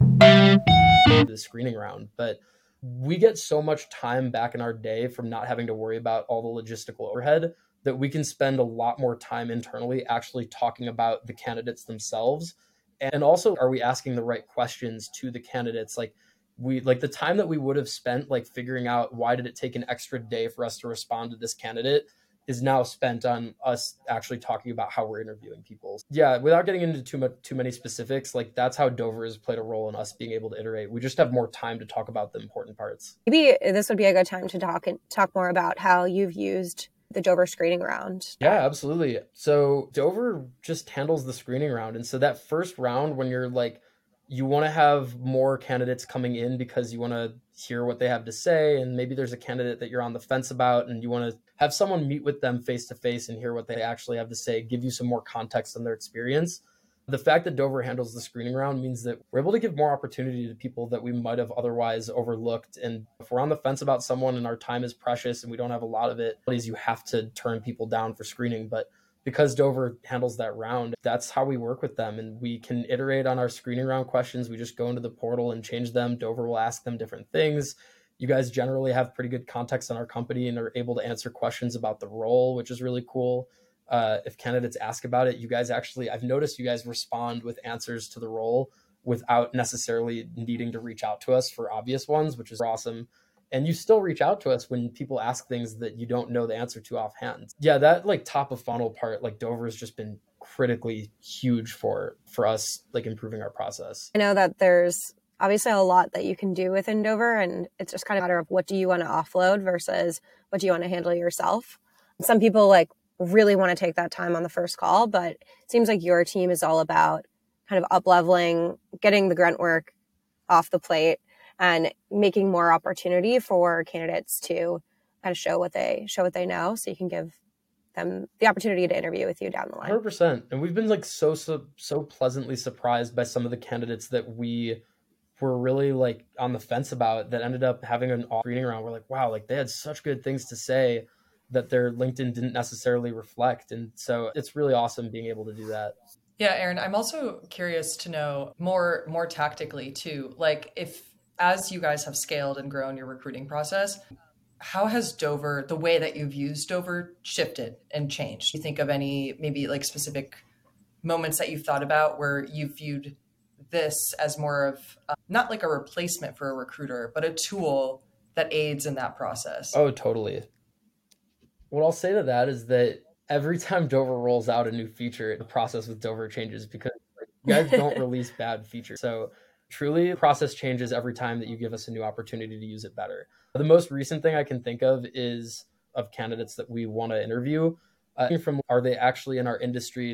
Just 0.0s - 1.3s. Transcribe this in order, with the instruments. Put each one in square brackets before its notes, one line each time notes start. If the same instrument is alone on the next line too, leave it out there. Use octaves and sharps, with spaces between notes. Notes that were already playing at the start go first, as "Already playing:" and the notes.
[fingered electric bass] C3 F3 G#3
[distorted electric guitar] G3 [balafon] E5
[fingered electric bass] D2 G2 E3 [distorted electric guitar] F#5
[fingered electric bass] G2 A#2 [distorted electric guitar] D4 A#4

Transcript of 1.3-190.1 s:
the screening round but we get so much time back in our day from not having to worry about all the logistical overhead that we can spend a lot more time internally actually talking about the candidates themselves. And also are we asking the right questions to the candidates? Like we like the time that we would have spent like figuring out why did it take an extra day for us to respond to this candidate is now spent on us actually talking about how we're interviewing people. Yeah, without getting into too much too many specifics, like that's how Dover has played a role in us being able to iterate. We just have more time to talk about the important parts. Maybe this would be a good time to talk and talk more about how you've used the Dover screening round. Yeah, absolutely. So Dover just handles the screening round. And so that first round when you're like you want to have more candidates coming in because you want to hear what they have to say and maybe there's a candidate that you're on the fence about and you want to have someone meet with them face to face and hear what they actually have to say give you some more context on their experience. The fact that dover handles the screening round means that we're able to give more opportunity to people that we might have otherwise overlooked and if we're on the fence about someone and our time is precious and we don't have a lot of it you have to turn people down for screening but because Dover handles that round, that's how we work with them. And we can iterate on our screening round questions. We just go into the portal and change them. Dover will ask them different things. You guys generally have pretty good context on our company and are able to answer questions about the role, which is really cool. Uh, if candidates ask about it, you guys actually, I've noticed you guys respond with answers to the role without necessarily needing to reach out to us for obvious ones, which is awesome and you still reach out to us when people ask things that you don't know the answer to offhand. Yeah that like top of funnel part like dover's just been critically huge for for us like improving our process. I know that there's obviously a lot that you can do within dover and it's just kind of a matter of what do you want to offload versus what do you want to handle yourself. Some people like really want to take that time on the first call but it seems like your team is all about kind of up leveling getting the grunt work off the plate and making more opportunity for candidates to kind of show what they show what they know so you can give them the opportunity to interview with you down the line. 100% and we've been like so so so pleasantly surprised by some of the candidates that we were really like on the fence about that ended up having an off reading around we're like wow like they had such good things to say that their linkedin didn't necessarily reflect. And so it's really awesome being able to do that. Yeah aaron i'm also curious to know more more tactically too. Like if as you guys have scaled and grown your recruiting process, how has Dover, the way that you've used Dover, shifted and changed? Do you think of any maybe like specific moments that you've thought about where you viewed this as more of uh, not like a replacement for a recruiter, but a tool that aids in that process? Oh, totally. What I'll say to that is that every time Dover rolls out a new feature, the process with Dover changes because you guys don't release bad features. So truly process changes every time that you give us a new opportunity to use it better. The most recent thing i can think of is of candidates that we want to interview. Uh, from are they actually in our industry?